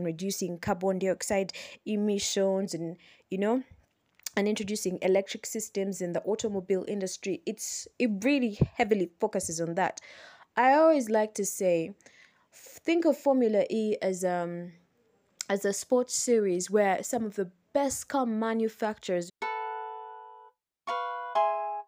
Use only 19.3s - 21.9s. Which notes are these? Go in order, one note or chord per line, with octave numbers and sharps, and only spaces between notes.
A4 B4 F#5
B4 F5 C#6
G#4 E5 G#5 C6